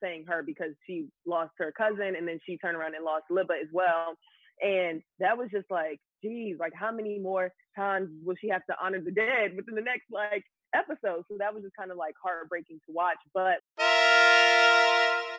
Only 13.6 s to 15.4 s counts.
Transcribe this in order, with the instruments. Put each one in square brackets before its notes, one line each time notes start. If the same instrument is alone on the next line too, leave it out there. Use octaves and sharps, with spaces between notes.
[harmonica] F4 A#4 E5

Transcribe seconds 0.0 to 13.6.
saying her because she lost her cousin and then she turned around and lost Libba as well. And that was just like, geez, like how many more times will she have to honor the dead within the next like episode? So that was just kind of like heartbreaking to watch. But